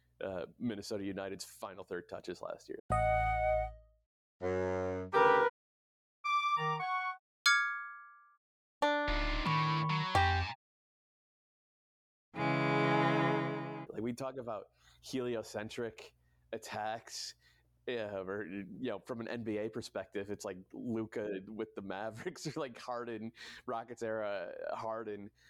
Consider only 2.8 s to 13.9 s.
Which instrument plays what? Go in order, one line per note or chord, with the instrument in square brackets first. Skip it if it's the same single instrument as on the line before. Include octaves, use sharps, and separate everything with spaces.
[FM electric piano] A1 D#5 [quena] F#5
[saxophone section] F#2
[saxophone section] D2 C#3 G4 [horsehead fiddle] A#4 B4
[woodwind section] D6
D#3 A#5 D6
F#5 C#6
[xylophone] D6 F6 G#6 C#7
[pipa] D4
[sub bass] D1 [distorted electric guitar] D#3 F4
[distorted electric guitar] A2 [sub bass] D#3 [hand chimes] B5 C#6
[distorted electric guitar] F#3
[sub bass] F2 [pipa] G4 [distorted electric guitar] G#5 A#5
[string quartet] C#3 E3 G#3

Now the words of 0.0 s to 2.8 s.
uh, Minnesota United's final third touches last year.